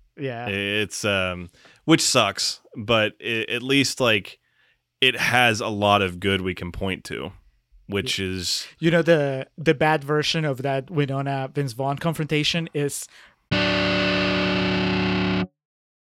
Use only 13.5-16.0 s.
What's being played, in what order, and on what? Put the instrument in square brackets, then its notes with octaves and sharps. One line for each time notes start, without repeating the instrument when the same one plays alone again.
[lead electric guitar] F#3 D4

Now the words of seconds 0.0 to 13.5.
Yeah. It's um, which sucks, but i at least like it has a lot of good we can point to, which is You know the the bad version of that Winona Vince Vaughn confrontation is